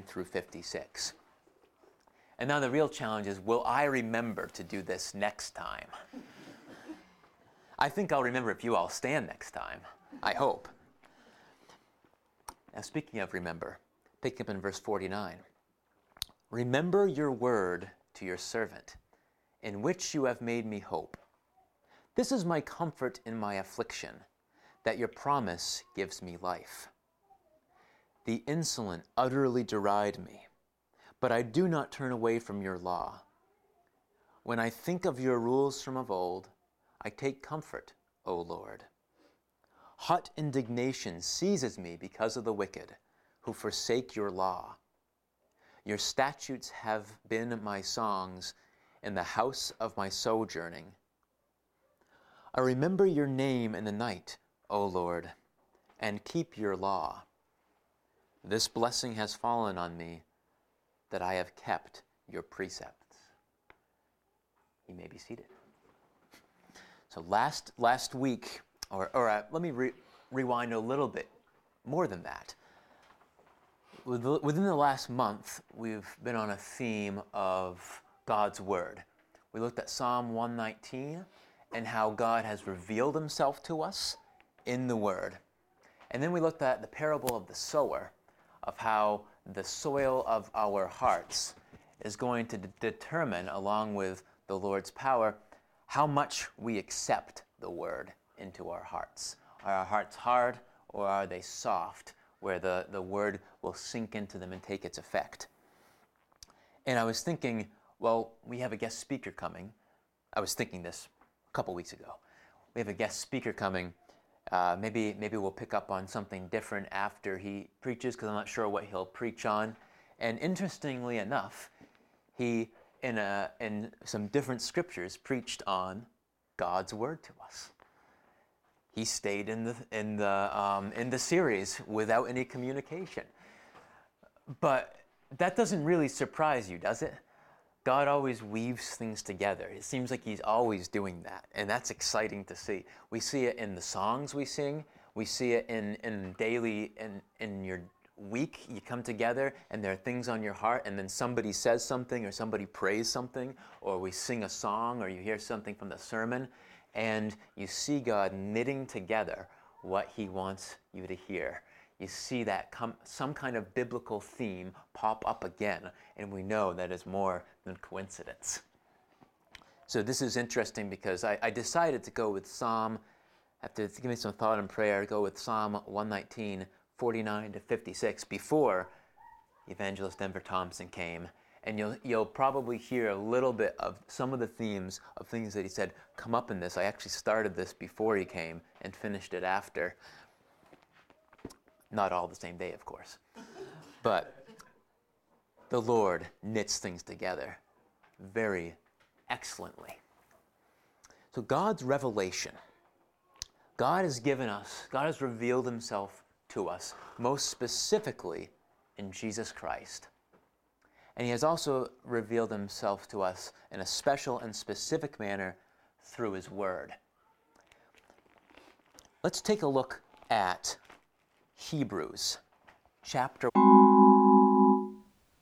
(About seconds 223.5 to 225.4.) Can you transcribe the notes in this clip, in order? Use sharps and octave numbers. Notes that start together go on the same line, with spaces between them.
G3 G#3 C4 F#4 G#5 B5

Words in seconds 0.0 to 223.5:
through 56. And now the real challenge is will I remember to do this next time? I think I'll remember if you all stand next time. I hope. Now, speaking of remember, picking up in verse 49. Remember your word to your servant, in which you have made me hope. This is my comfort in my affliction, that your promise gives me life. The insolent utterly deride me, but I do not turn away from your law. When I think of your rules from of old, I take comfort, O Lord. Hot indignation seizes me because of the wicked, who forsake your law. Your statutes have been my songs in the house of my sojourning. I remember your name in the night, O Lord, and keep your law. This blessing has fallen on me that I have kept your precepts. You may be seated. So last last week, or, or uh, let me re- rewind a little bit more than that within the last month, we've been on a theme of God's Word. We looked at Psalm 119 and how God has revealed Himself to us in the Word. And then we looked at the parable of the sower, of how the soil of our hearts is going to d- determine, along with the Lord's power, how much we accept the Word into our hearts. Are our hearts hard or are they soft? Where the, the word will sink into them and take its effect. And I was thinking, well, we have a guest speaker coming. I was thinking this a couple weeks ago. We have a guest speaker coming. Uh, maybe maybe we'll pick up on something different after he preaches because I'm not sure what he'll preach on. And interestingly enough, he in a in some different scriptures preached on God's word to us he stayed in the in the um, in the series without any communication. But that doesn't really surprise you, does it? God always weaves things together. It seems like He's always doing that, and that's exciting to see. We see it in the songs we sing. We see it in in daily in in your week. You come together, and there are things on your heart, and then somebody says something, or somebody prays something, or we sing a song, or you hear something from the sermon, and you see God knitting together what He wants you to hear. You see that com- some kind of biblical theme pop up again, and we know that is more than coincidence. So this is interesting because I, I decided to go with Psalm, after giving some thought and prayer, go with Psalm 119, 49 to 56 before Evangelist Denver Thompson came and you'll, you'll probably hear a little bit of some of the themes of things that he said come up in this. I actually started this before he came and finished it after. Not all the same day, of course. But the Lord knits things together very excellently. So, God's revelation. God has given us, God has revealed himself to us, most specifically in Jesus Christ. And he has also revealed himself to us in a special and specific manner through his word. Let's take a look at Hebrews chapter